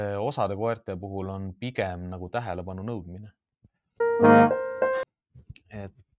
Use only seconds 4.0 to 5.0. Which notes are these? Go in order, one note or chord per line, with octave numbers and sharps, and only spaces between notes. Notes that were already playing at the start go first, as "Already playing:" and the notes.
Already playing: A#4
G#2 D#3 A#3
C5
C5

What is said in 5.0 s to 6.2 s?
et